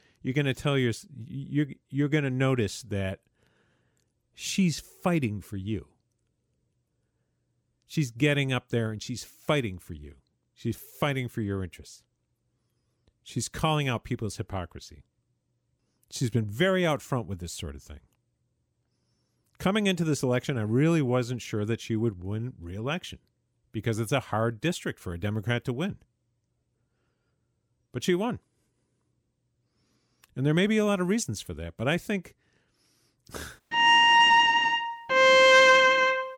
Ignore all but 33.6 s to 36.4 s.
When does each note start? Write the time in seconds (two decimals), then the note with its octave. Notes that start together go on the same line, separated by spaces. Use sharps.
33.76 A#5
35.13 C5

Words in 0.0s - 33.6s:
you're going to tell your you're you're going to notice that she's fighting for you. She's getting up there and she's fighting for you. She's fighting for your interests. She's calling out people's hypocrisy. She's been very out front with this sort of thing. Coming into this election, I really wasn't sure that she would win re election because it's a hard district for a Democrat to win. But she won. And there may be a lot of reasons for that, but I think